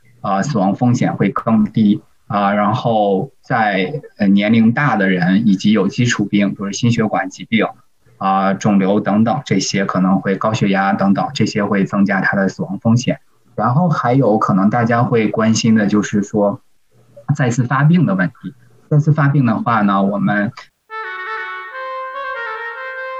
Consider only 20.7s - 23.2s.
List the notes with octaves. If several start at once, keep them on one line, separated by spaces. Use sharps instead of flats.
A4
F#4
F#4
A4
F#4
C5
C#5
C5
A#4
A4
A#4
C5
C5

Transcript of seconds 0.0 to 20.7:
呃死亡风险会更低啊。然后在呃年龄大的人以及有基础病，比如心血管疾病。啊，肿瘤等等，这些可能会高血压等等，这些会增加它的死亡风险。然后还有可能大家会关心的就是说，再次发病的问题。再次发病的话呢，我们